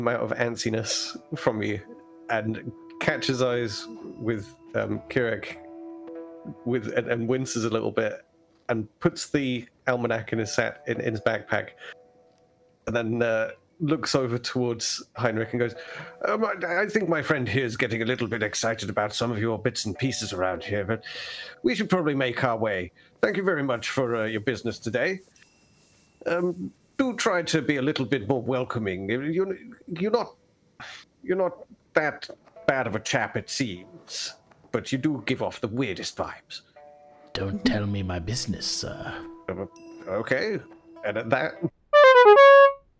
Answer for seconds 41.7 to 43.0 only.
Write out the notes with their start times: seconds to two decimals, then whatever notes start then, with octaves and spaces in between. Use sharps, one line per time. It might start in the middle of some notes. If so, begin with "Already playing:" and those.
41.93 D5
42.04 C5
42.15 B4
42.25 G#4
42.36 C#5